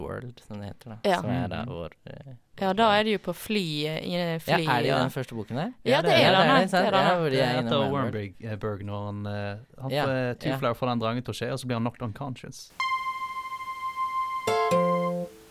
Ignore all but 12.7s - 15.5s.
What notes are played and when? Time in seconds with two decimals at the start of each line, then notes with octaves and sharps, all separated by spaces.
12.80 C6
14.47 A4 C#5 F5
14.71 F3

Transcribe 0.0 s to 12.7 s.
World, som det heter. da Ja. Som er da Mhm. vår eh, Ja, da er det jo på fly, i Ja, er det i den første boken der? Ja, det er ja, det, det er denne. Ja, hvor de Det er etter. Wormberg når han, tyfler han Ja, får ja. Two-Flower den drangen til å skje, og så blir han knocked unconscious.